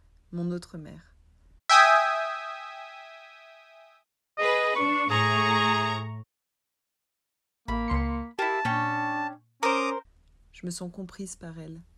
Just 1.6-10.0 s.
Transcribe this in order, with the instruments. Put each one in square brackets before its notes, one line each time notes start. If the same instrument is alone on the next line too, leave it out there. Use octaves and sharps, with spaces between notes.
[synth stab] E5 G5 G#5 D#6
[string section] G#4 B4 [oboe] D#5
[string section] D4 [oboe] C#6
[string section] A2 A#5 C#6 [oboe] G#4
[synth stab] A1 [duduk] A#3 [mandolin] B5
[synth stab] C#2 C6 C#7
[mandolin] A#3 E4 [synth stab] G4 [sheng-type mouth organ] A5
[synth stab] A#2 [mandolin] C#4 G5 C#6 [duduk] D4
[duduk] C#4 [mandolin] A#4 C5 [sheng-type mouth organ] A#5 D6 D#6